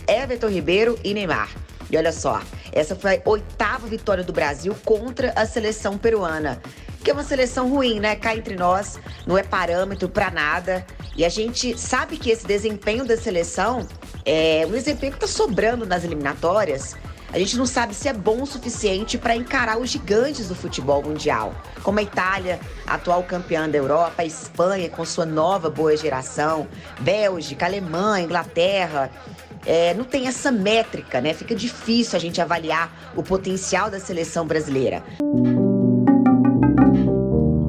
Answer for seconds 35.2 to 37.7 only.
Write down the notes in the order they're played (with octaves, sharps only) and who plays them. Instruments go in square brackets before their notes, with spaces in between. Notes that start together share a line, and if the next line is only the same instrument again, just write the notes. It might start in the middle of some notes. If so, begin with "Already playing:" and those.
Already playing: [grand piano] D4
B2
G3
B2
[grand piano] B2 [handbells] C#4
[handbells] C4
[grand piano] B2
[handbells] C#4
[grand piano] C2
[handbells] D4
C4
[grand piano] G3 [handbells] C#4
[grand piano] G3
D#2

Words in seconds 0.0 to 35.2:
Everton Ribeiro e Neymar. E olha só, essa foi a oitava vitória do Brasil contra a seleção peruana que é uma seleção ruim, né? Cá entre nós, não é parâmetro para nada. E a gente sabe que esse desempenho da seleção é um desempenho que está sobrando nas eliminatórias. A gente não sabe se é bom o suficiente para encarar os gigantes do futebol mundial, como a Itália, atual campeã da Europa, a Espanha com sua nova boa geração, Bélgica, Alemanha, Inglaterra é, não tem essa métrica, né? Fica difícil a gente avaliar o potencial da seleção brasileira.